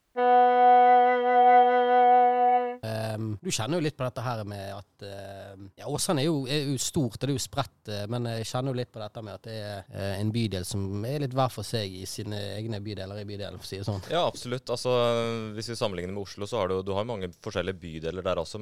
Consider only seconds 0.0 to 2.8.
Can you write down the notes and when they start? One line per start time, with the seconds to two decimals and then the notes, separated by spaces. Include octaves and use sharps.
0.17 B3 F#5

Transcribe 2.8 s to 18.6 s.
Ehm, du kjenner jo litt på dette her med at ehm, ja, Åsane er jo, er jo stort, det er jo spredt, eh, men jeg kjenner jo litt på dette med at det er en bydel som er litt hver for seg i sine egne bydeler i bydelen, for å si det sånn. Ja, absolutt. Altså, hvis vi sammenligner med Oslo, så har du, du har mange forskjellige bydeler der også,